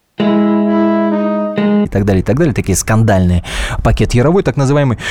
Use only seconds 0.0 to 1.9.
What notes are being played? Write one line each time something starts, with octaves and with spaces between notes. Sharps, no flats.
G#3 E4
E4
D#4
G#3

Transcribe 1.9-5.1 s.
и так далее, и так далее, такие скандальные. Пакет Яровой, так называемый.